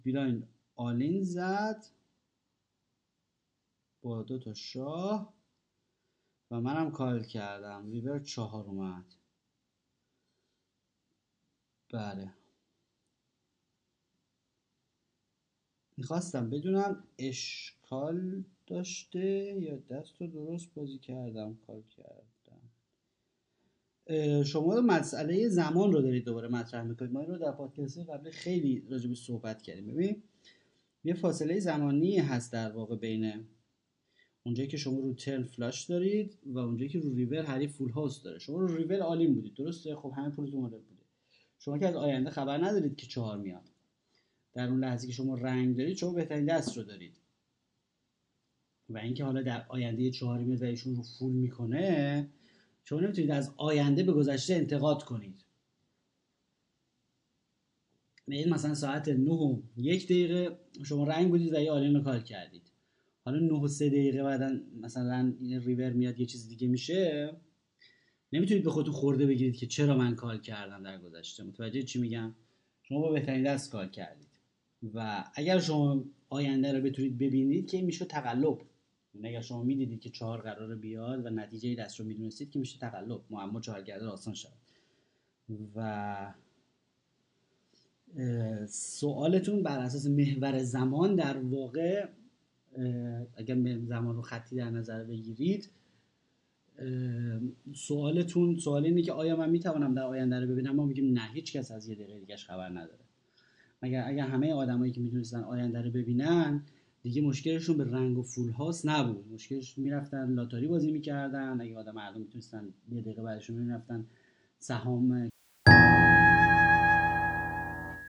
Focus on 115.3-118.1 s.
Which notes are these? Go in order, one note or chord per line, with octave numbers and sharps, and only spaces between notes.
A#1 E2 G#5 G#6 A#6